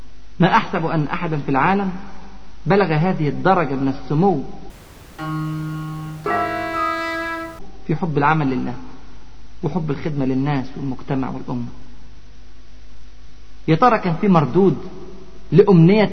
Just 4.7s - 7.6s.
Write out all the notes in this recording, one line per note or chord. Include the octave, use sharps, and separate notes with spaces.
D#3
G#1 E4 G#4 F5 E6
D#6 E6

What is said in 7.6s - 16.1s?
في حب العمل لله وحب الخدمة للناس والمجتمع والأمة. يا ترى كان في مردود لأمنية